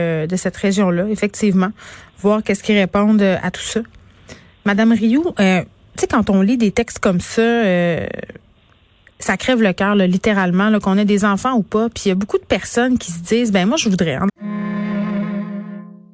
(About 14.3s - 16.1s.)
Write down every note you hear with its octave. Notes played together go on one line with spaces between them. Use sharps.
F3 G#3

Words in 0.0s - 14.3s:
de cette région-là, effectivement, voir qu'est-ce qu'ils répondent à tout ça. Madame Rioux, euh, tu sais, quand on lit des textes comme ça, euh, ça crève le cœur, littéralement, qu'on ait des enfants ou pas. Puis il y a beaucoup de personnes qui se disent, ben moi, je voudrais en